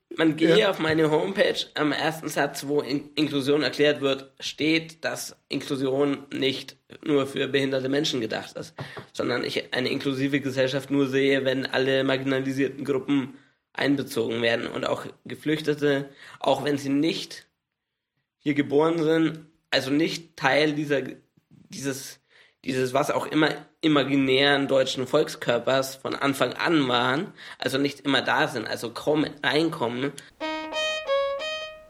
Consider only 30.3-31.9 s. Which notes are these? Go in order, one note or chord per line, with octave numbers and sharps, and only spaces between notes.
D#4
D#5
C#5
D#5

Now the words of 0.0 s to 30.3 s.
man gehe Ja. auf meine Homepage, am ersten Satz, wo In Inklusion erklärt wird, steht, dass Inklusion nicht nur für behinderte Menschen gedacht ist, sondern ich eine inklusive Gesellschaft nur sehe, wenn alle marginalisierten Gruppen einbezogen werden und auch Geflüchtete, auch wenn sie nicht hier geboren sind, also nicht Teil dieser, dieses, dieses, was auch immer imaginären deutschen Volkskörpers von Anfang an waren, also nicht immer da sind, also kaum reinkommen,